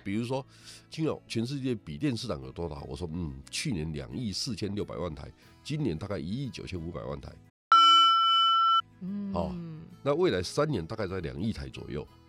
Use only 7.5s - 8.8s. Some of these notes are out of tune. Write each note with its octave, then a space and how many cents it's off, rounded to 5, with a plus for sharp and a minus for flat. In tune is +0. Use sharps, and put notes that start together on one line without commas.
E6 +30